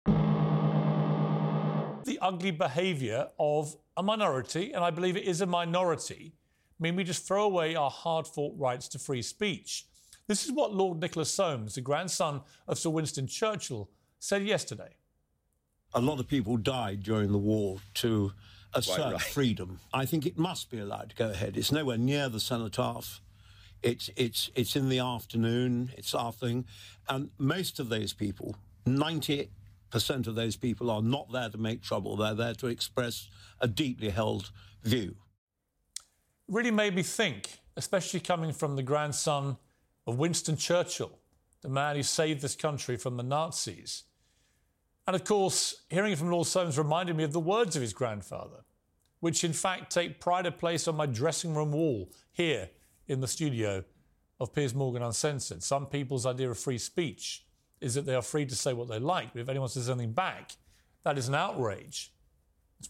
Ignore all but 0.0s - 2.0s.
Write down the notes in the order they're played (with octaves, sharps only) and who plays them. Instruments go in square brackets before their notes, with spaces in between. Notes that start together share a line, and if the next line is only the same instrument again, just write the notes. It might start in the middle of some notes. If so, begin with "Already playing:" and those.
[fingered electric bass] D3 D#3 G#3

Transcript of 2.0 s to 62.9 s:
the ugly behaviour of a minority, and I believe it is a minority, mean we just throw away our hard fought rights to free speech? This is what Lord Nicholas Soames, the grandson of Sir Winston Churchill, said yesterday. A lot of people died during the war to assert right. freedom. I think it must be allowed to go ahead. It's nowhere near the cenotaph. It's it's it's in the afternoon. It's our thing. and most of those people, ninety percent of those people, are not there to make trouble. They're there to express a deeply held view. Really made me think, especially coming from the grandson of Winston Churchill, the man who saved this country from the Nazis And of course, hearing it from Lord Soames reminded me of the words of his grandfather, which in fact take pride of place on my dressing room wall here in the studio of Piers Morgan Uncensored. Some people's idea of free speech is that they are free to say what they like, but if anyone says anything back, that is an outrage. It's